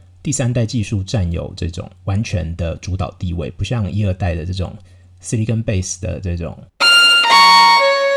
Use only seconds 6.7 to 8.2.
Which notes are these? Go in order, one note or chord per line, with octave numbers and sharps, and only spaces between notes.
F6
A#5 C#6
C#5